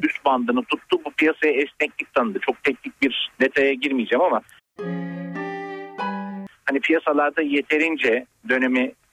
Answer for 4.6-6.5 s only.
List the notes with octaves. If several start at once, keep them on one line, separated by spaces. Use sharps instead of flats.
F3 C#4 G#4
D4 G4
G3 B4 G#5 B5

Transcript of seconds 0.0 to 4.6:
üst bandını tuttu bu piyasaya esneklik tanıdı. Çok teknik bir detaya girmeyeceğim ama